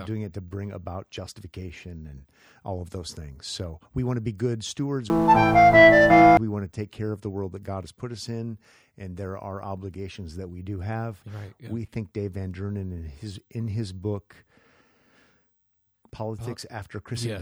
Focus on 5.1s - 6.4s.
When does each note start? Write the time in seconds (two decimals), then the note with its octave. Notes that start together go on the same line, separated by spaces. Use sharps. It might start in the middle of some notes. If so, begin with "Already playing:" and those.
Already playing: E3 A3
5.27 A5
5.35 A2 G5
5.54 F5
5.73 A2 E5
5.91 D5
6.09 E3 F5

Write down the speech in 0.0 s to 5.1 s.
not doing it to bring about justification and all of those things. So we want to be good stewards.